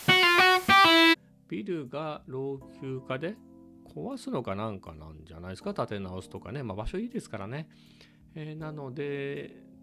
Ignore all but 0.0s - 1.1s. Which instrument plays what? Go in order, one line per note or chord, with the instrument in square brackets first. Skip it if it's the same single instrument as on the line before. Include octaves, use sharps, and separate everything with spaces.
[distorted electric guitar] F#4
F4
F#4
G4
E4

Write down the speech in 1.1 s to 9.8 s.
ビルが老朽化で壊すのかなんかなんじゃないですか？建て直すとかね、まあ、場所いいですからね、えー、なので